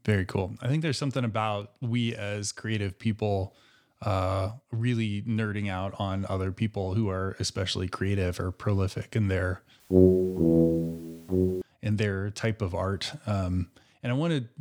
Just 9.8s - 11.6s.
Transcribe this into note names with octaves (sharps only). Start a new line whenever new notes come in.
F#2
E2
F#2